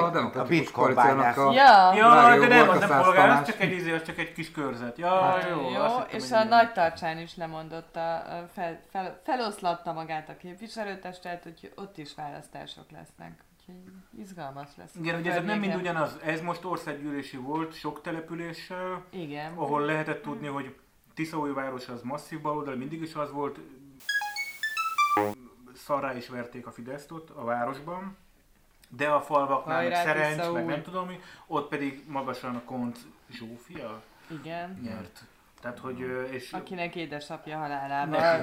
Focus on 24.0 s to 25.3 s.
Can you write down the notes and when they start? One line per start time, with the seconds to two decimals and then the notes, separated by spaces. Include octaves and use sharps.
24.09 G#6
24.21 G#5
24.36 C#7
24.63 A6
24.77 E6
24.98 D6
25.16 G#2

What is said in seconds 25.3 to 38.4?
szarrá is verték a Fideszt ott a városban, de a falvaknál meg Hajrá, Szerencs, Tiszaúj! meg nem tudom mi, ott pedig magasan a Kont Zsófia Igen. nyert. Tehát, hogy, és Akinek édesapja neki halálával.